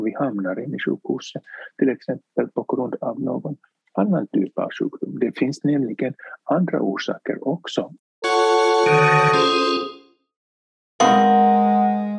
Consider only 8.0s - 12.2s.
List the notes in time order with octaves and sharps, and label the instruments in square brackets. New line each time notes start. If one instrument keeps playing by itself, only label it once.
[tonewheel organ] F4 [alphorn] A4 [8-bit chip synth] C#5 F#5 C#6
[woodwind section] D2 D#6 [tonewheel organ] D3 D#3
[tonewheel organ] C#4 F4 G#4 [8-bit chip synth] C5
[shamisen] D#3 B3 F5 [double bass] G#3 [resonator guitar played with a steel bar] C4 A#4 [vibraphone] F#5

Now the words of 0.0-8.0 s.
vi hamnar in i sjukhuset, till exempel på grund av någon annan typ av sjukdom. Det finns nämligen andra orsaker också